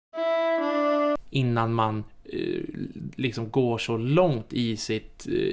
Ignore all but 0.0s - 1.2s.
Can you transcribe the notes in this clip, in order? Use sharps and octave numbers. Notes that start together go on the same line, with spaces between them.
E4
D4